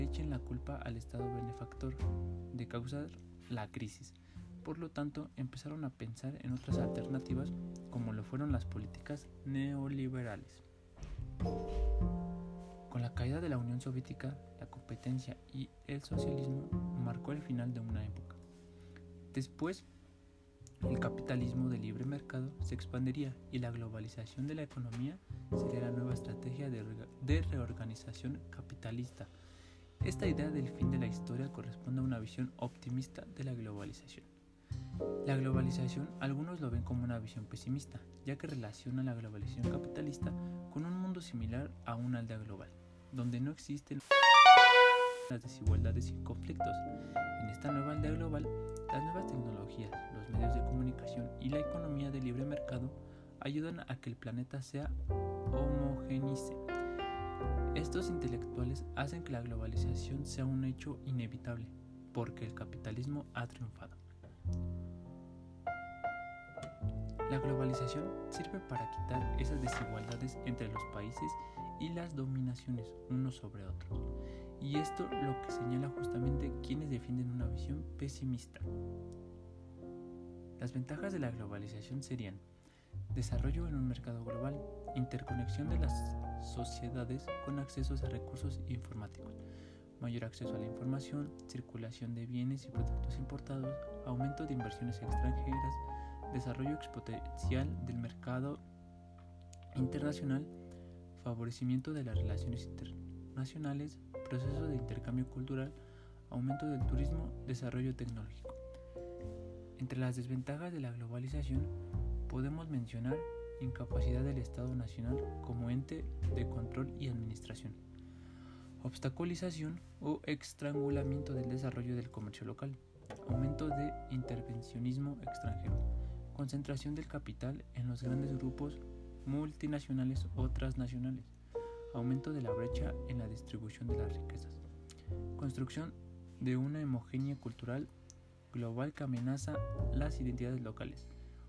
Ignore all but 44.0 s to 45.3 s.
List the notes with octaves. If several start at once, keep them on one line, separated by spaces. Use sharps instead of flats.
C#5
A#5
D6
F#5
B4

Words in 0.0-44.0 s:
echen la culpa al Estado benefactor de causar la crisis por lo tanto, empezaron a pensar en otras alternativas como lo fueron las políticas neoliberales. Con la caída de la Unión Soviética, la competencia y el socialismo marcó el final de una época. Después, el capitalismo de libre mercado se expandiría y la globalización de la economía sería la nueva estrategia de, de reorganización capitalista. Esta idea del fin de la historia corresponde a una visión optimista de la globalización. La globalización algunos lo ven como una visión pesimista, ya que relaciona la globalización capitalista con un mundo similar a una aldea global, donde no existen